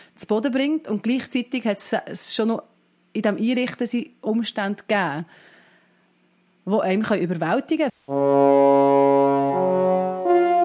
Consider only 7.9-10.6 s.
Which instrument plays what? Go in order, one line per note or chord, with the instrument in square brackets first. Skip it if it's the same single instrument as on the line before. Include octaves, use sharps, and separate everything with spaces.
[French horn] C#3
F#3
F4